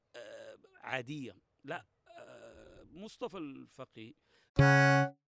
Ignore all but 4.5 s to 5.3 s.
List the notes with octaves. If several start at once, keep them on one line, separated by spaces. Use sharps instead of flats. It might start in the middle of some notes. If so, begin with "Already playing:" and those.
C#3 C#4 F#5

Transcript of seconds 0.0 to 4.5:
آه، عادية لا آه، مصطفى الفقي